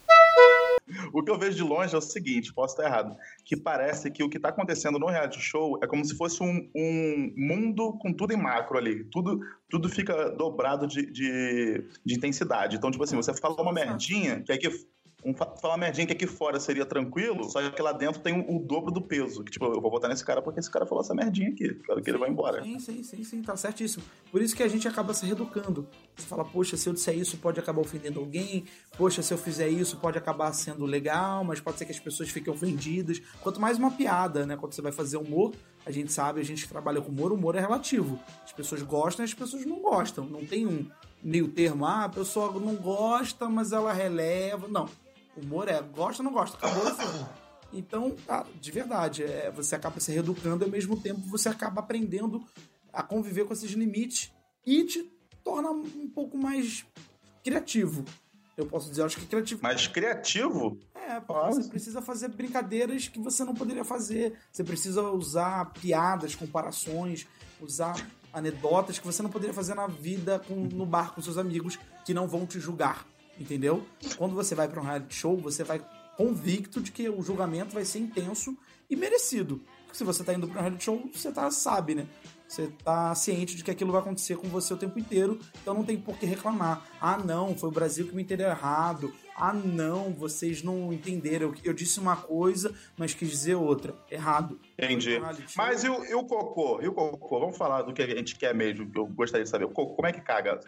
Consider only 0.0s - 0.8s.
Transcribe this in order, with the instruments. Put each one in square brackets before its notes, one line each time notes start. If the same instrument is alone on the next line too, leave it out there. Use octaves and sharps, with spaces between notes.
[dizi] E5
B4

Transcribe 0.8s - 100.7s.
o que eu vejo de longe é o seguinte, posso estar errado, que parece que o que tá acontecendo no reality show é como se fosse um, um mundo com tudo em macro ali. Tudo, tudo fica dobrado de, de, de intensidade. Então, tipo assim, você fala uma merdinha, que aí que um, falar merdinha que aqui fora seria tranquilo, só que lá dentro tem o, o dobro do peso. Que, tipo, eu vou botar nesse cara porque esse cara falou essa merdinha aqui. Quero que ele vá embora. Sim, sim, sim, sim, tá certíssimo. Por isso que a gente acaba se reeducando. Você fala, poxa, se eu disser isso pode acabar ofendendo alguém, poxa, se eu fizer isso pode acabar sendo legal, mas pode ser que as pessoas fiquem ofendidas. Quanto mais uma piada, né? Quando você vai fazer humor, a gente sabe, a gente que trabalha com humor, o humor é relativo. As pessoas gostam e as pessoas não gostam. Não tem um meio termo, ah, a pessoa não gosta, mas ela releva. Não. Humor é gosta ou não gosta, acabou assim. Então, tá, de verdade, é, você acaba se reeducando e ao mesmo tempo você acaba aprendendo a conviver com esses limites e te torna um pouco mais criativo. Eu posso dizer, acho que criativo. Mais criativo? É, porque você precisa fazer brincadeiras que você não poderia fazer. Você precisa usar piadas, comparações, usar anedotas que você não poderia fazer na vida com, no bar com seus amigos que não vão te julgar. Entendeu? Quando você vai para um reality show, você vai convicto de que o julgamento vai ser intenso e merecido. Porque se você tá indo para um reality show, você tá, sabe, né? Você tá ciente de que aquilo vai acontecer com você o tempo inteiro, então não tem por que reclamar. Ah, não, foi o Brasil que me entendeu errado. Ah, não, vocês não entenderam. Eu disse uma coisa, mas quis dizer outra. Errado. Entendi. Mas e o, e o cocô? E o cocô? Vamos falar do que a gente quer mesmo, que eu gostaria de saber. O cocô, como é que caga?